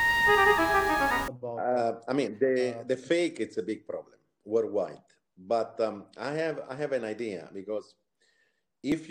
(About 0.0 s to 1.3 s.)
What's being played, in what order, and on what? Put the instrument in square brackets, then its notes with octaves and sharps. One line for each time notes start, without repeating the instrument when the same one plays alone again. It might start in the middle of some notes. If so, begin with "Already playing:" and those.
Already playing: [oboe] A#5
[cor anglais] G#4
G4
G#4
[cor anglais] E4 [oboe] G#5
[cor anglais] G4
D#4
C#4
[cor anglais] B3 [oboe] A#5